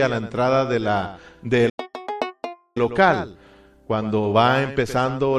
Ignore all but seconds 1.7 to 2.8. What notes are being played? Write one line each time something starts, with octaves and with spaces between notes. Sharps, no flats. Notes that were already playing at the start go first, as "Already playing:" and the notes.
F#4
F#4
G#4
F#4
F4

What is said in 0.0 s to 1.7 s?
a la entrada de la de